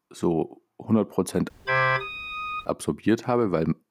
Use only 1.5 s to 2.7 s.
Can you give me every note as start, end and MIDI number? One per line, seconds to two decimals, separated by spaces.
1.67 1.96 48
1.67 1.96 72
1.67 1.96 83
1.67 1.96 86
1.67 1.96 92
2.00 2.59 87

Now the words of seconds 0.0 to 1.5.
so 100%